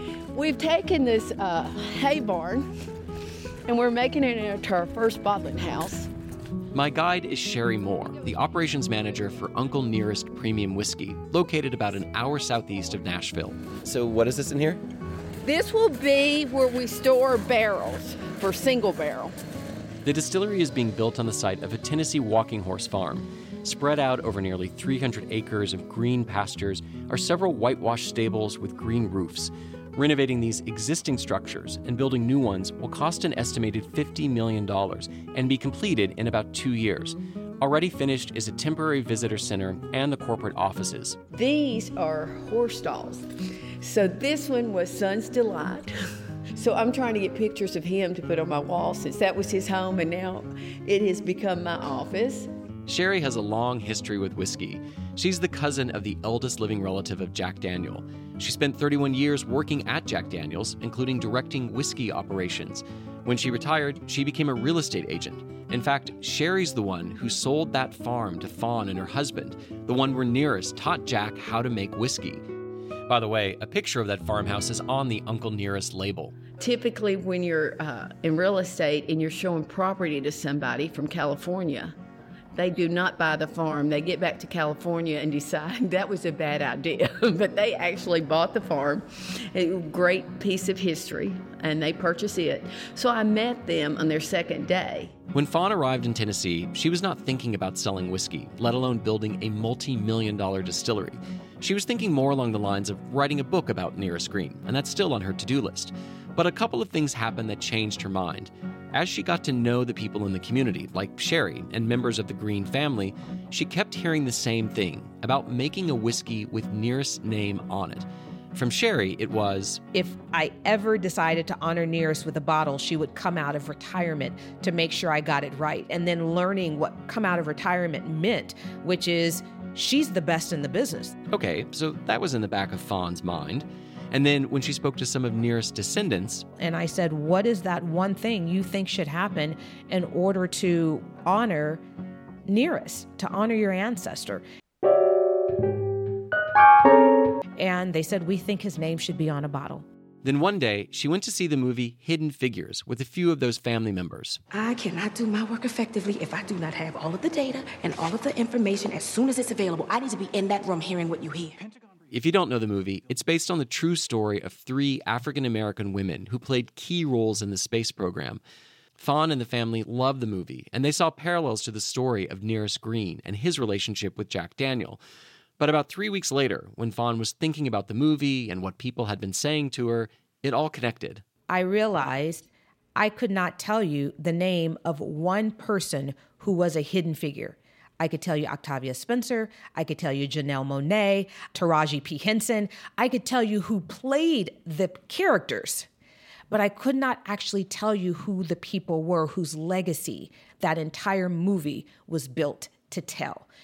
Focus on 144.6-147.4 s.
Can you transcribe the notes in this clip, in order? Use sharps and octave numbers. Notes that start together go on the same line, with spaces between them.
F#4 G4 C#5 D5 E5
G#2 G4
D#5 F#6
G#5 C#6 D6 F6 G6
C4 C#4 G#4 A4 C#5 A#5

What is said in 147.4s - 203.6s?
And they said, We think his name should be on a bottle. then one day she went to see the movie Hidden Figures with a few of those family members. I cannot do my work effectively if I do not have all of the data and all of the information as soon as it's available. I need to be in that room hearing what you hear. If you don't know the movie, it's based on the true story of three African American women who played key roles in the space program. Fawn and the family loved the movie, and they saw parallels to the story of Nearest Green and his relationship with Jack Daniel. But about three weeks later, when Fawn was thinking about the movie and what people had been saying to her, it all connected. I realized I could not tell you the name of one person who was a hidden figure. I could tell you Octavia Spencer. I could tell you Janelle Monáe, Taraji P. Henson. I could tell you who played the characters, but I could not actually tell you who the people were whose legacy that entire movie was built to tell.